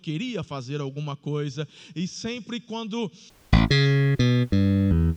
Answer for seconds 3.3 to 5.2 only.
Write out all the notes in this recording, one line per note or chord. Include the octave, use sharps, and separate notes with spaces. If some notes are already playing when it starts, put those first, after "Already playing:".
A1
C#3
B2
G2
E2